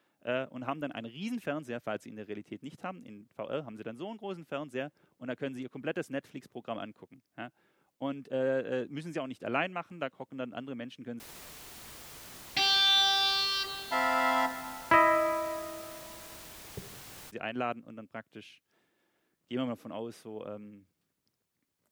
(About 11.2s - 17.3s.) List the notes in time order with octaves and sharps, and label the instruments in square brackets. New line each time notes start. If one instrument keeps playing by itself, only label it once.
[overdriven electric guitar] G4
[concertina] C4 E5 F5 A5 B5
[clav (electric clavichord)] E4 D#5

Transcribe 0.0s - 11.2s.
äh, und haben dann einen riesen Fernseher, falls sie in der Realität nicht haben. In VR haben sie dann so einen großen Fernseher und da können sie ihr komplettes Netflix-Programm angucken. Ja? Und äh, äh, müssen sie auch nicht allein machen, da hocken dann andere Menschen, können